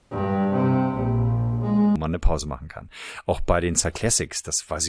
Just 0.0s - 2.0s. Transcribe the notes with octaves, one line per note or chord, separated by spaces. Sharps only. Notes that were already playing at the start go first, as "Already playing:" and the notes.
G2
C3
A#1
G#3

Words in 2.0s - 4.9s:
man eine Pause machen kann. Auch bei den Cyclassics, das weiß